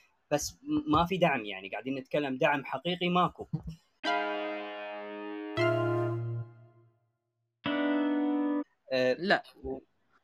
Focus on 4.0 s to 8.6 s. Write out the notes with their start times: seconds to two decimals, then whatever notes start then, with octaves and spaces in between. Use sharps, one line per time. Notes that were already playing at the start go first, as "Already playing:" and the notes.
4.05 D#4 G#4 F5 B5 G6
5.57 A#2 F4 E5 C6 F6
7.66 B3 D4 D#4 E5 F#5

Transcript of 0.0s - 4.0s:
بس ما في دعم يعني. قاعدين نتكلم دعم حقيقي ماكو.